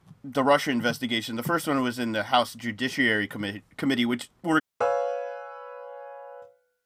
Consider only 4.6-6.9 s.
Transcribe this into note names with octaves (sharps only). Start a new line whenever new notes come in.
B4 C#5 F5 G#5 E6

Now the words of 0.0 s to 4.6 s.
the Russia investigation. The first one was in the House Judiciary Committee, committee which we're